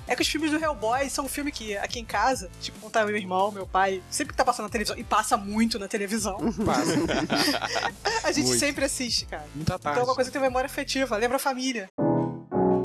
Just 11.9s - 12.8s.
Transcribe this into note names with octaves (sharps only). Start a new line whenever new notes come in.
C3 E3 G#3 B3 D4
B1 B2 G#3 C#4 F#4